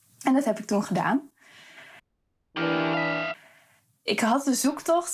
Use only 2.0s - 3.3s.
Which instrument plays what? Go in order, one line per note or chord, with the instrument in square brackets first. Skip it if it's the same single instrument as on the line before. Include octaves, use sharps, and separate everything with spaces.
[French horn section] E3 D4 [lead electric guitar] G4 A#4
[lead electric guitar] E5 F5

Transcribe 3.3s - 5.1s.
Ik had de zoektocht